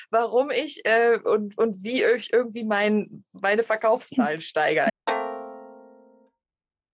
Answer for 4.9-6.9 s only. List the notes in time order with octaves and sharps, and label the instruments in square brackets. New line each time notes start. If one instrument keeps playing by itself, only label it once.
[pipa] A3 A#3 C4 A#4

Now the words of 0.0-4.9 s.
warum ich äh, und, und wie ich irgendwie mein, meine Verkaufszahlen steigere.